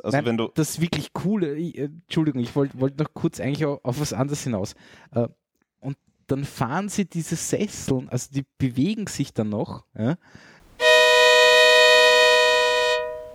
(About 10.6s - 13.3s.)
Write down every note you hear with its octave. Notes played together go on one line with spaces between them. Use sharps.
B4 D#5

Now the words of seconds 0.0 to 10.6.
Also Nein, wenn du, das wirklich coole, ich, äh, Entschuldigung, ich wollte wollt noch kurz eigentlich auf, auf was anderes hinaus. Äh, und dann fahren sie diese Sesseln, also die bewegen sich dann noch, ja,